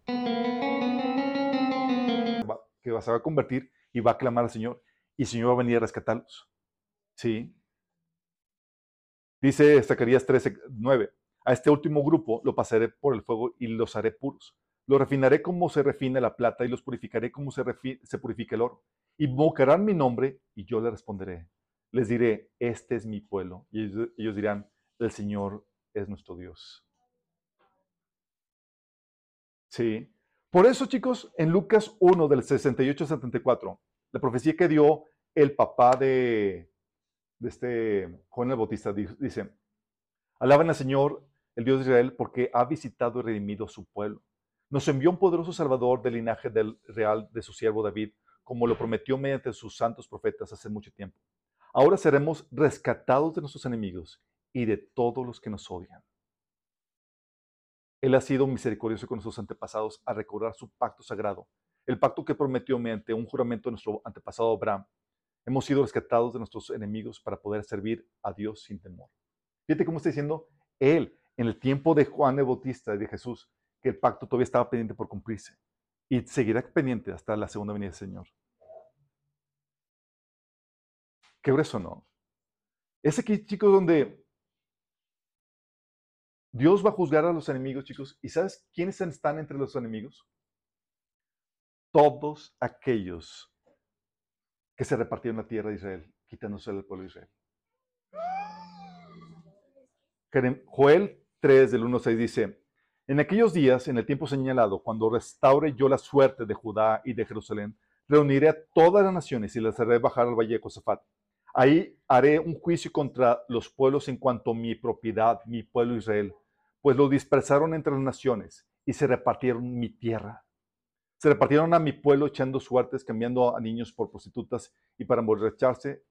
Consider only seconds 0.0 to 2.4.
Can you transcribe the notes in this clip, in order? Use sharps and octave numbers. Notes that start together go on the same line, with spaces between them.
B3
A#3
B3
C#4
B3
C4
C#4
C#4
C4
C4
B3
A#3
A#3